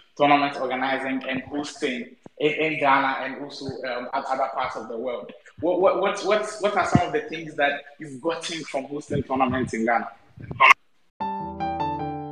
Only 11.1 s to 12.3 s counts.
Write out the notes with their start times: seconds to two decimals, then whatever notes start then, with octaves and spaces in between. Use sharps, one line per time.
11.20 G3 A5
11.40 E2
11.60 E2 G5
11.80 D3 A5
11.99 D3 G5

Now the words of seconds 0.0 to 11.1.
tournament organizing and hosting in, in Ghana and also um, at other parts of the world, what, what, what, what, what are some of the things that you've gotten from hosting tournaments in Ghana?